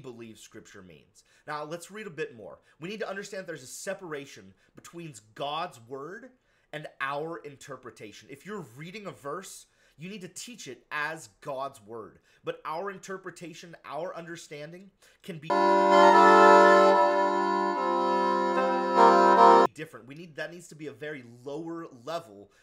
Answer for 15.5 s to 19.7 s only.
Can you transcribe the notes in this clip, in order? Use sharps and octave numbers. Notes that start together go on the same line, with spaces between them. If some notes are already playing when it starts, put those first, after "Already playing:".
Already playing: G3 D4 F4
C6
A#5
G3 D4 F4 A4 A5
G3 D4 F4
G3 C4 F4
G3 C4 F4 C5
A#3 A#4
G3 A#3 C4 F4 A#4